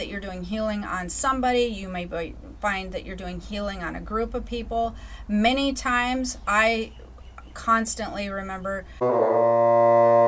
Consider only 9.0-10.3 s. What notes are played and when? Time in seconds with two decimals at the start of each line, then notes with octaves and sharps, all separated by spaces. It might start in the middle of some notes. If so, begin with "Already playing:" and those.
9.01 B2
9.10 A#2
9.19 A2
9.30 A#2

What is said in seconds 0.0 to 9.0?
that you're doing healing on somebody you may find that you're doing healing on a group of people. Many times i constantly remember